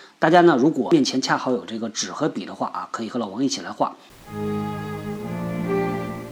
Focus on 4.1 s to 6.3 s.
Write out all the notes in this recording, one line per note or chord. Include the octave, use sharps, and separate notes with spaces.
G#2 D#3 G#3 G#4
A#2 F3 A3 D4
G4